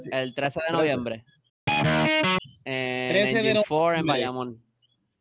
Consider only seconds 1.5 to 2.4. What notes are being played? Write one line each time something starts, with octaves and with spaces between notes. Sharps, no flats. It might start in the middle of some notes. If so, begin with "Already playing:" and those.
D2 G#5
D#2
D#4
F#3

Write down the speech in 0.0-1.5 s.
El 13 de noviembre.